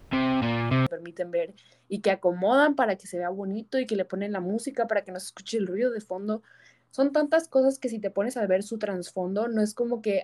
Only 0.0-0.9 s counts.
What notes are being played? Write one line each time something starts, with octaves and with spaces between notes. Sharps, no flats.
C3
A#2
C3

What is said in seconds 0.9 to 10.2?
permiten ver y que acomodan para que se vea bonito y que le ponen la música para que no se escuche el ruido de fondo. Son tantas cosas que si te pones a ver su trasfondo, no es como que,